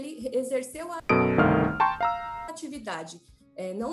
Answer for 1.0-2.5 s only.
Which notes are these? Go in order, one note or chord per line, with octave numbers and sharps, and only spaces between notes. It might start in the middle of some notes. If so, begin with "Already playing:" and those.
F#2 B2 A4 D#6 D7
G1 C2 D#3 A3 F5 F6
G5 A5 A#5 C6 C#6 G6
F5 A#5 E6